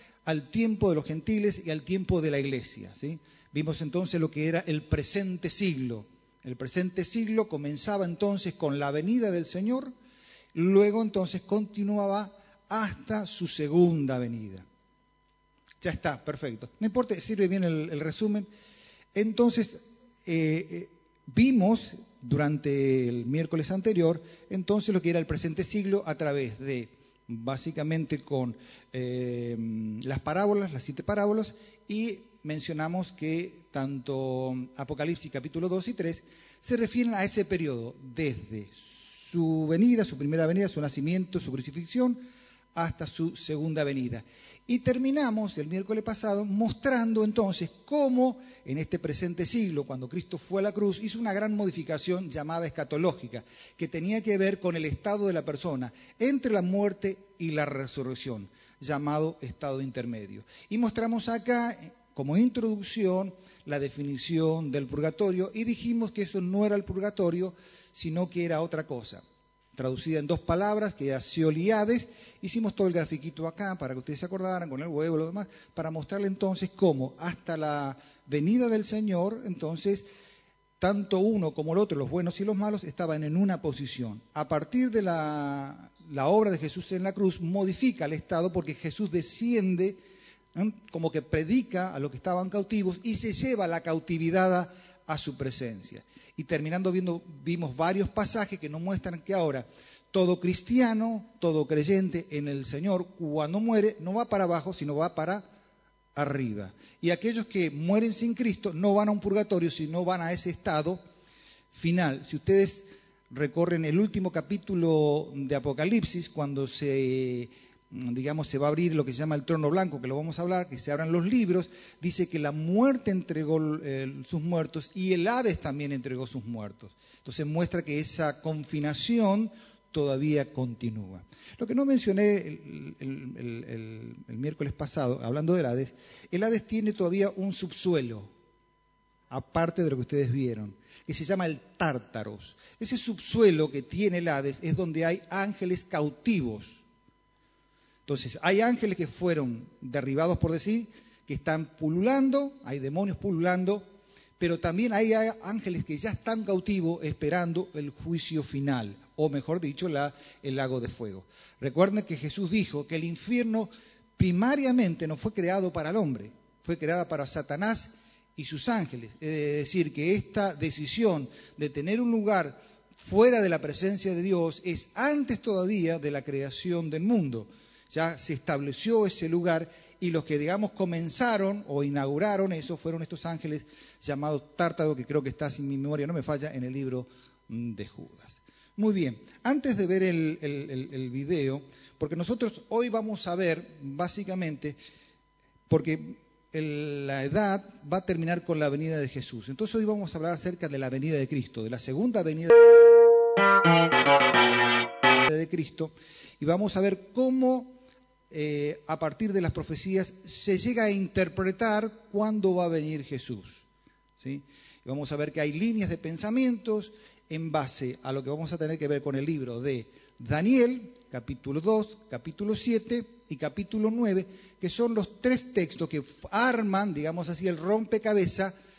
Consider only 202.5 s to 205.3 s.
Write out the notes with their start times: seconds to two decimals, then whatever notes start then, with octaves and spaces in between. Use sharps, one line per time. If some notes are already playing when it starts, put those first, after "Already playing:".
Already playing: A#3
203.37 G3
203.64 E3
203.92 B2
204.06 C#3
204.20 B2
204.34 A#2
205.03 B2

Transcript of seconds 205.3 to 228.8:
de Cristo, y vamos a ver cómo eh, a partir de las profecías se llega a interpretar cuándo va a venir Jesús. ¿sí? Vamos a ver que hay líneas de pensamientos en base a lo que vamos a tener que ver con el libro de Daniel, capítulo 2, capítulo 7 y capítulo 9, que son los tres textos que arman, digamos así, el rompecabezas